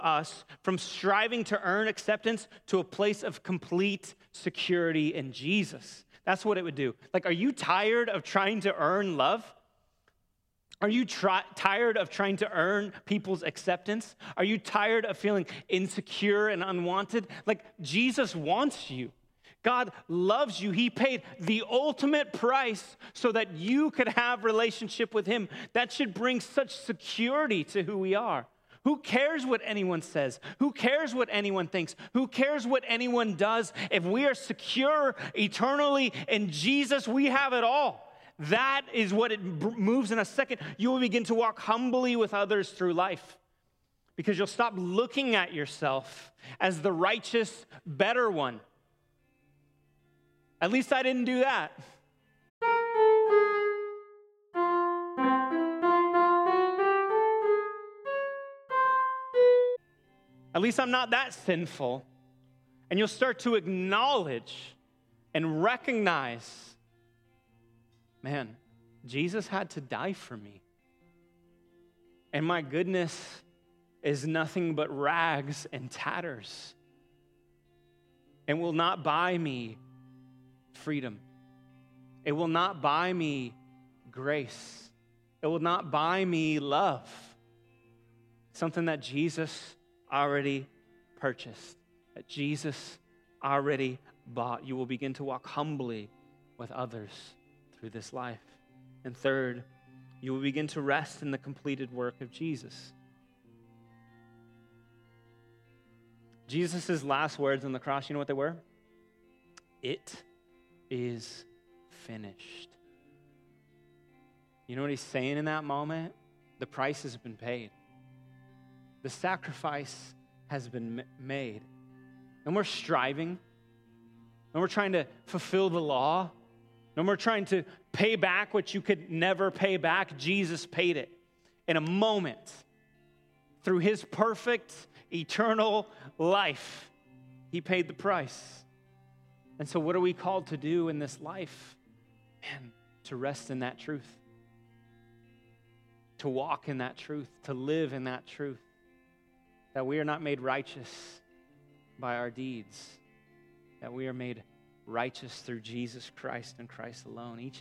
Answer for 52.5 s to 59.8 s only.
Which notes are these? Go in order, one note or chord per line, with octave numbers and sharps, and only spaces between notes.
A#4
A4
G#4
F4
C4
E4
F4
F4
F#4
G4
A4
G#4
C#5
C5
B4